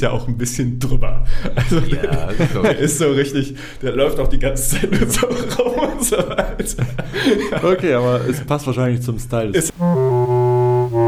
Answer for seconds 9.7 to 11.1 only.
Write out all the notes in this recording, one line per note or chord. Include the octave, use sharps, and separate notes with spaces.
F3
C3
B2
B2
A#2